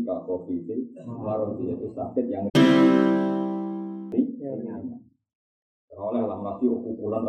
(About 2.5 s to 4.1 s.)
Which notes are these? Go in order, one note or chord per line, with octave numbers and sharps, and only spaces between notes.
G3 C4 E4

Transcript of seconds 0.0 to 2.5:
kalau covid itu itu sakit yang